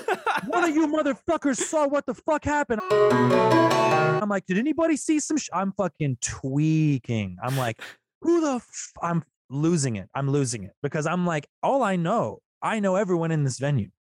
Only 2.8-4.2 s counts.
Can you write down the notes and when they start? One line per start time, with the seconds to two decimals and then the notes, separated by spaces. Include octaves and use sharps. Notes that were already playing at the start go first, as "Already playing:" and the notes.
Already playing: F#4
2.90 G#3
3.10 B2
3.30 F#3 A3
3.51 B2 E4
3.70 A3 F#4
3.91 D#3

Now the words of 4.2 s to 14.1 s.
I'm like, "Did anybody see some?" Sh-? I'm fucking tweaking. I'm like, "Who the?" F-? I'm losing it. I'm losing it because I'm like, all I know, I know everyone in this venue.